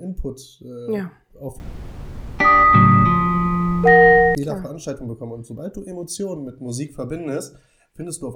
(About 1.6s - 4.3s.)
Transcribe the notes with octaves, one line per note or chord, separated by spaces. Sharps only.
D4 G4 D#6 B6
A2 C#3 F#3
F3
A#4 F#5 A#6